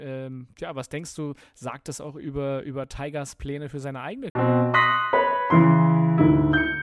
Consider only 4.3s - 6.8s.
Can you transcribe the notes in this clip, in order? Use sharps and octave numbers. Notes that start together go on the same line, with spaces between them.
B2 C4
C6 C#6 D#6 F#6 A#6 B6
B4 C#5 B5
C#3 E3 E4 C6
D2 G#2 E4
G6 C#7